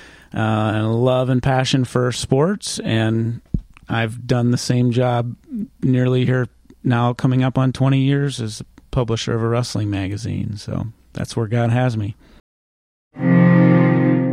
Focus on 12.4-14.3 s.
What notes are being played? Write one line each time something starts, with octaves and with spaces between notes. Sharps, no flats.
C3 D#3 F3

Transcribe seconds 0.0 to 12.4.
uh, and a love and passion for sports. And I've done the same job nearly here now, coming up on 20 years as a publisher of a wrestling magazine. So that's where God has me.